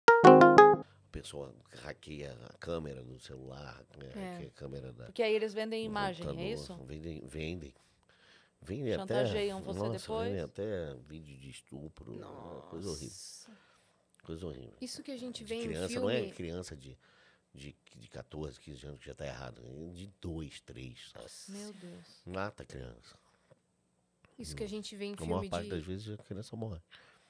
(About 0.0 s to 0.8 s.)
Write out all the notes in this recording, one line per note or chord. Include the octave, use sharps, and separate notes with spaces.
A#4
D#3 G#3 C4 F#4
F4
G#4